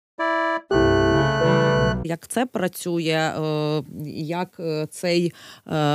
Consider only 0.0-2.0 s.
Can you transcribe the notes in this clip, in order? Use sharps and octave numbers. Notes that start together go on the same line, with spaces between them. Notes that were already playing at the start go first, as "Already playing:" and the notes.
E4 D5
C2 G2 A3 E4 G4 F#6
C#3
C#3 E3 G3 B4
B1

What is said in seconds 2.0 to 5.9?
як це працює, як цей